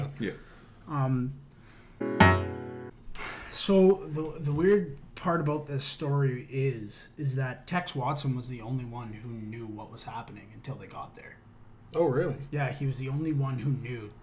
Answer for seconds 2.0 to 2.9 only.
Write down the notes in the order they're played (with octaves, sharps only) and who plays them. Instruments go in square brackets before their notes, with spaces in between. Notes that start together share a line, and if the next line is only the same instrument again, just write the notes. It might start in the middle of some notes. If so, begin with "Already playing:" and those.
Already playing: [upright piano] B2 G#3 C#4 E4
[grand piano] F#2
[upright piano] B2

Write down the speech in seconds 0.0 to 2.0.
Yeah. Yeah. Um,